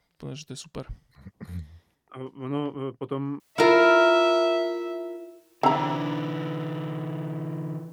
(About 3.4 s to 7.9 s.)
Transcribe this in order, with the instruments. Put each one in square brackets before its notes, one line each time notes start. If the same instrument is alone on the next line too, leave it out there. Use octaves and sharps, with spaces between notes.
[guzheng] E4 A#4 [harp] F4 F5 [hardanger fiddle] E5
[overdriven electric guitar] D3 E3 [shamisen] C4 A#5 [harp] D4 E4 B4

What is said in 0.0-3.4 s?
Úplne, že to je super. A ono e, potom